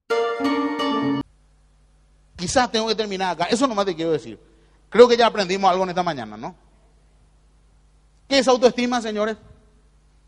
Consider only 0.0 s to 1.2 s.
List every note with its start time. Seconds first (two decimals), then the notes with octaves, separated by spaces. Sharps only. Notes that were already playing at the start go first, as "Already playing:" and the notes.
0.10 A#4 D5 F5
0.40 C#4
0.44 D4 A#4 D5 A5 C#6
0.79 C#4 A#4 D5 A5 C#6
0.91 A3
1.02 C#3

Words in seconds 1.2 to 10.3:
Quizás tengo que terminar acá. Eso nomás te quiero decir. Creo que ya aprendimos algo en esta mañana, ¿no? ¿Qué es autoestima, señores?